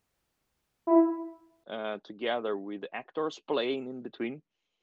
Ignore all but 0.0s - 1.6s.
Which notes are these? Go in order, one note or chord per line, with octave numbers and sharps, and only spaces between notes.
E4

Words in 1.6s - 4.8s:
uh, together with actors playing in between